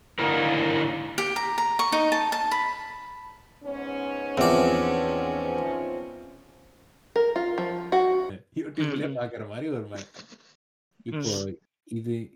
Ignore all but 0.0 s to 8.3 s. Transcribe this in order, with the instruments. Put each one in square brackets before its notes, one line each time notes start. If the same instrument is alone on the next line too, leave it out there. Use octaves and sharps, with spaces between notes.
[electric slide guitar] D3 A#3 D#4 E4 A#4
[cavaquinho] G4
A#5
A#5
C#6
D#4
A5
A5
B5
[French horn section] G#2 B3 C#4
[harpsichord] E2 D5 [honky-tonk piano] F3 C4
[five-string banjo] A#4
F4
F3
F#4